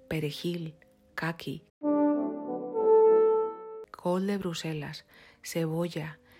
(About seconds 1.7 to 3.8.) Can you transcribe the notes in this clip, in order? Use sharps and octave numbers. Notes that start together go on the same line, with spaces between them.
A1 A2 G3 D4
A2 F#3 A3 C4
D2 D3 F#3 B3
A2 G3 C4 A4
A2 F#3 B3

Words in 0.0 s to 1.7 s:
perejil, caqui,